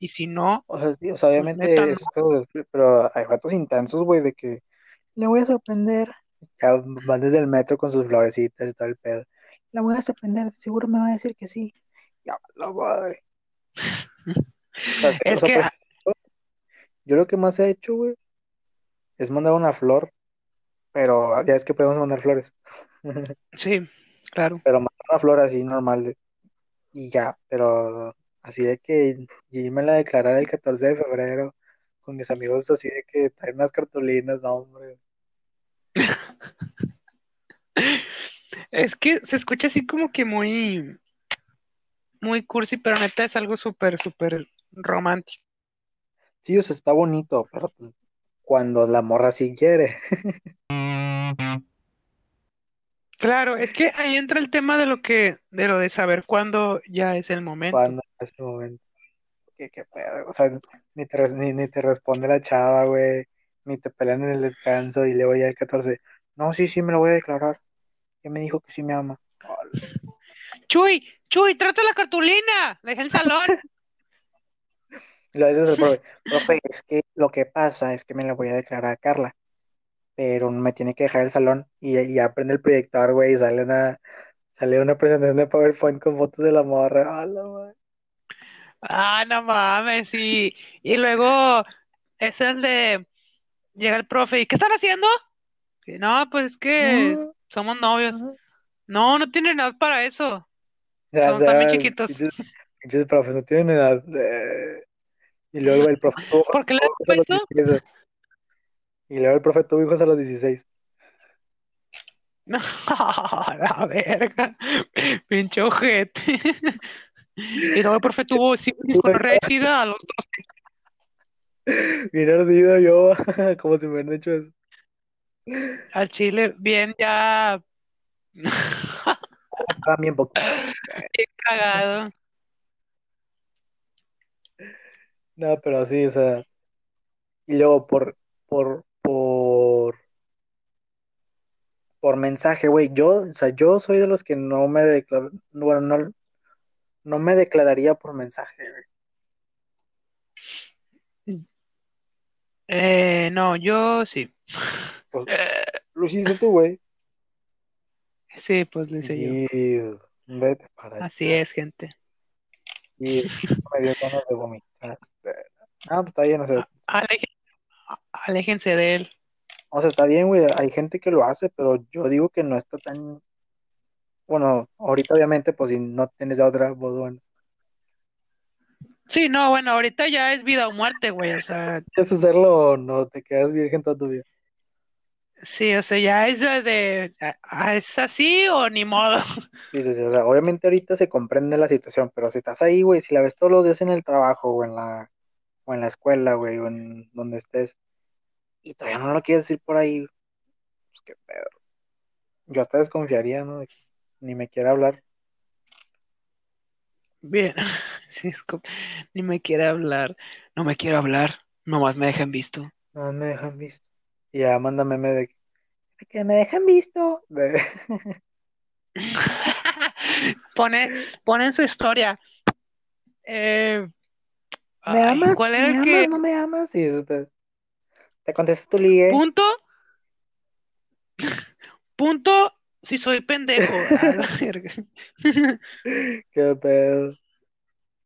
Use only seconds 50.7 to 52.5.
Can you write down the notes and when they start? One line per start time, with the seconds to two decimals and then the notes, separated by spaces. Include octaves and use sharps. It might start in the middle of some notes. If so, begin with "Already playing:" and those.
Already playing: C#3
51.39 C3